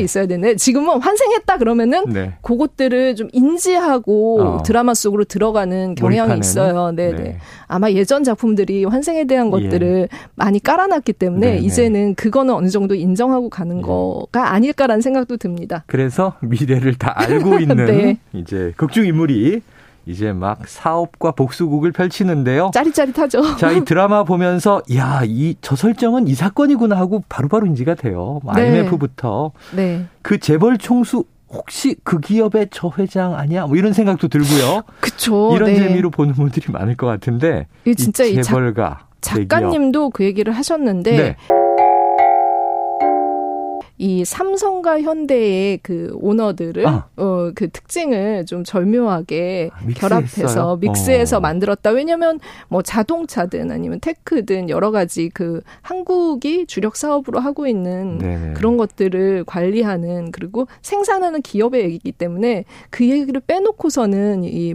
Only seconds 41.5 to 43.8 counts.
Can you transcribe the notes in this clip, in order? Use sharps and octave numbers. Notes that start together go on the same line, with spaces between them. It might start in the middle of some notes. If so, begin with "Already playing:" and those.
Already playing: F4 G#4 C#5 F5 G5
F#5 G#5
F5 G5
D4 F#4 A4 D5 F5 G5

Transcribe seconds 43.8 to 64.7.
이 삼성과 현대의 그 오너들을 아. 어그 특징을 좀 절묘하게 아, 결합해서 믹스해서 어. 만들었다. 왜냐면 뭐 자동차든 아니면 테크든 여러 가지 그 한국이 주력 사업으로 하고 있는 네네. 그런 것들을 관리하는 그리고 생산하는 기업의 얘기이기 때문에 그 얘기를 빼놓고서는 이